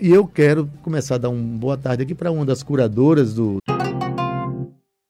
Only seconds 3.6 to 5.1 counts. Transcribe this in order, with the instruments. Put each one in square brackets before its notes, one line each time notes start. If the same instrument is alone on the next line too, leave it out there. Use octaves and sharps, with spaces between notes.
[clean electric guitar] C#2 C3 F3 A#3 [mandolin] G#4
[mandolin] F#4
G4
F#4
F4